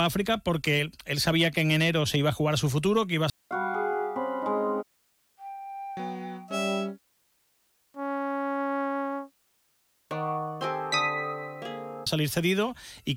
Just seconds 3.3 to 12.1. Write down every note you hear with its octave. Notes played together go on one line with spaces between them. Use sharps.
G3 F#4 F5
G#4
G4
C4 C#4 B5
G#3 D#4
G5
F#3 B3
G3 C#4 E5
C#4
D#3 D5 F#5 C#6
C4 G4 A4 D#5 G#5 C6
D3 D#6 B6
A#3 G#4